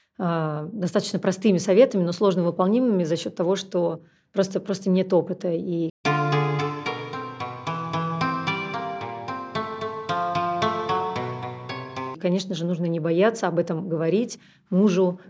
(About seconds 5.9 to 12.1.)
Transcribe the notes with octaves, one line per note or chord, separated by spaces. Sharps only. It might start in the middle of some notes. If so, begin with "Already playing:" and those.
D3 F4
D3 G#4
D3 A4
B2 A#4
C4
B2
E3
E3
C4
G3 D5
A#3
A#2
C4
A3
A3
F3
F3
A3
F#3
B2
B2
C3 C#5
C3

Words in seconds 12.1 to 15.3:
конечно же, нужно не бояться об этом говорить мужу,